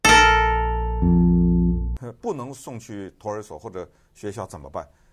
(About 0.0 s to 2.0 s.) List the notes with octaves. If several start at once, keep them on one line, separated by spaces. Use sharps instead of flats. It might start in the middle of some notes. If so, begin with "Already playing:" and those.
A#1 A4 A#4
F2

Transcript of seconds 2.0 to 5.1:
不能送去托儿所或者学校怎么办？